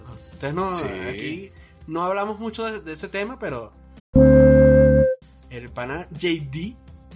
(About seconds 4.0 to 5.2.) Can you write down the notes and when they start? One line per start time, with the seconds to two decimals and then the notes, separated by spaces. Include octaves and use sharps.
4.16 D2 C4 C5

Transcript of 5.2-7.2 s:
el pana JD